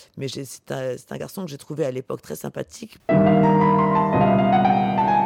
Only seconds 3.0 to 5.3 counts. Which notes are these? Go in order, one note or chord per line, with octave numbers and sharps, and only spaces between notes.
G2 D#3 G3 A#3 E5
F5
A#5
B5
C6
A5
C#2 B2 G3 B3 D#5
F5
E5
F5
F#5
G5
A5
G#5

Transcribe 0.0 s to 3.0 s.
mais c'est un, un, garçon que j'ai trouvé à l'époque très sympathique.